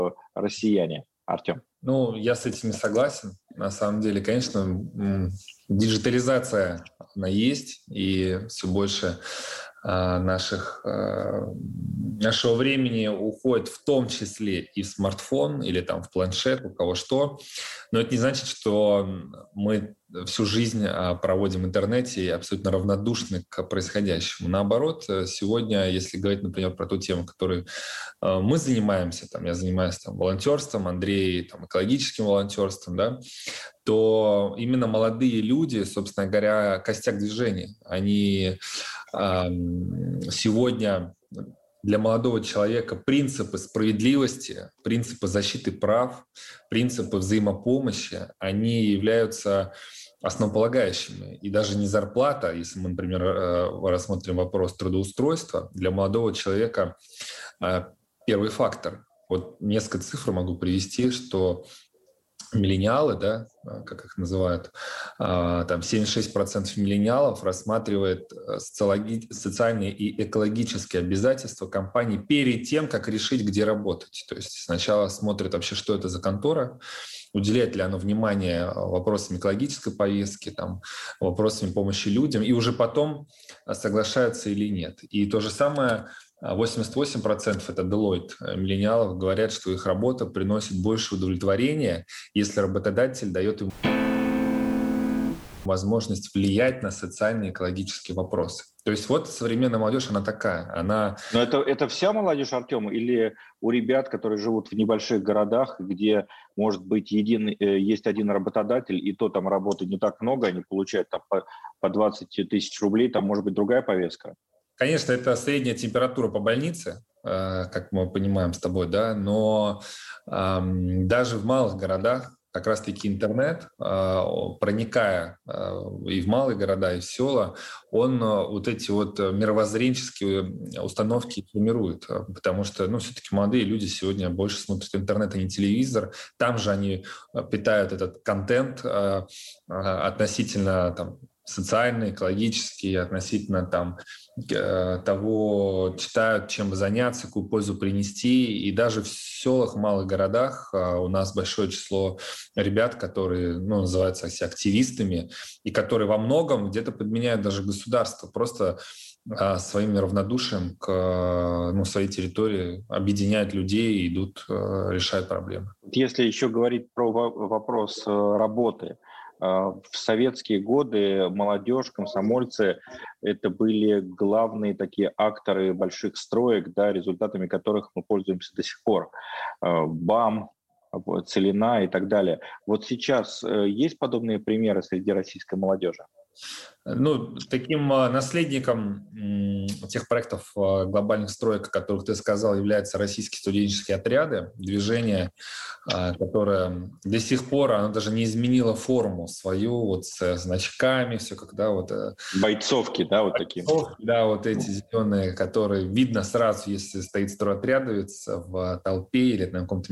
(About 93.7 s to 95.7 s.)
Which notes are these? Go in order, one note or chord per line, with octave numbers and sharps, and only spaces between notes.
E3 A3 B3 C4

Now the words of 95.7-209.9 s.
возможность влиять на социальные и экологические вопросы. То есть вот современная молодежь, она такая. Она... Но это, это вся молодежь, Артем, или у ребят, которые живут в небольших городах, где, может быть, един, э, есть один работодатель, и то там работы не так много, они получают там, по, по 20 тысяч рублей, там может быть другая повестка? Конечно, это средняя температура по больнице, как мы понимаем с тобой, да, но даже в малых городах как раз-таки интернет, э, проникая э, и в малые города, и в села, он вот эти вот мировоззренческие установки формирует, потому что, ну, все-таки молодые люди сегодня больше смотрят интернет, а не телевизор, там же они питают этот контент относительно там, социальный, экологический, относительно там Э, того, читают, чем заняться, какую пользу принести. И даже в селах, малых городах э, у нас большое число ребят, которые ну, называются активистами, и которые во многом где-то подменяют даже государство, просто э, своим равнодушием к ну, своей территории объединяют людей и идут, решать проблемы. Если еще говорить про вопрос работы, в советские годы молодежь, комсомольцы– это были главные такие акторы больших строек, да, результатами которых мы пользуемся до сих пор. А, БАМ, Целина и так далее. Вот сейчас э, есть подобные примеры среди российской молодежи? Ну, таким а, наследником тех проектов а, глобальных строек, о которых ты сказал, являются российские студенческие отряды, движение, а, которое до сих пор, оно даже не изменило форму свою, вот с значками, все когда вот... Э, бойцовки, да, вот такие. Да, вот эти зеленые, которые видно сразу, если стоит стройотрядовец в толпе или на каком-то